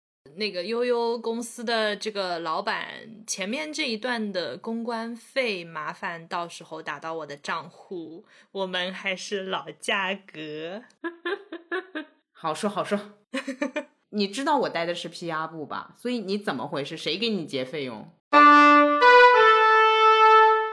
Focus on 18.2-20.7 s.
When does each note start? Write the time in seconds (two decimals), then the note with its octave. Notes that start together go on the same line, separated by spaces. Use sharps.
18.32 D4
19.01 B4
19.35 A4